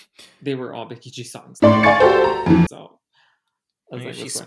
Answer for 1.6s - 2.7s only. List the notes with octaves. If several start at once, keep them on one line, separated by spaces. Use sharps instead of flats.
A2 D5 C6
D5 F5 G#5 C#6 A6 C#7
F#4 G4 A4 C5
A#5
F2 E3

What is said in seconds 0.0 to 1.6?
they were all Becky G songs.